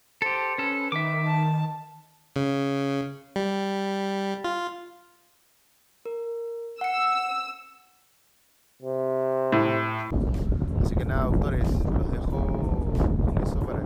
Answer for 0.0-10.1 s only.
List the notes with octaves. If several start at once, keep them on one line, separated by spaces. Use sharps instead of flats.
G4 A4 C5
C#4 A4 B4
D#3 E5 D6
A5
C#3
G3
F4
A#4
F#5 E6 C#7
C3
A2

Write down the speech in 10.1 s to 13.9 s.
Así que nada, doctores, los dejo con eso para